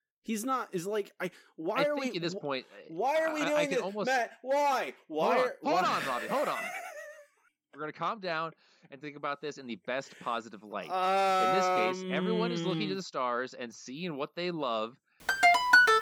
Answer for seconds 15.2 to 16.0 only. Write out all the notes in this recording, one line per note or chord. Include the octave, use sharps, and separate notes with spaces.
G6
F5
B5
F#6
A4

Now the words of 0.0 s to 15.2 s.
He's not. Is like, I. Why I are think we at this point? Why are we I- doing I can this, almost- Matt? Why? Why? Hold on, are- hold why- on, Robbie, hold on. We're gonna calm down and think about this in the best positive light. in this case, everyone is looking to Um, the stars and seeing what they love